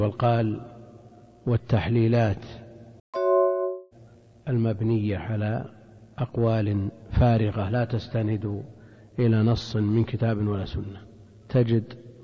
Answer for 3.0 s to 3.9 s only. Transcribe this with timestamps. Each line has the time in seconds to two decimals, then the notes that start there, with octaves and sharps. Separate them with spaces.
3.14 F#4 C#5 E5 C6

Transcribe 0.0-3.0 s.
والقال والتحليلات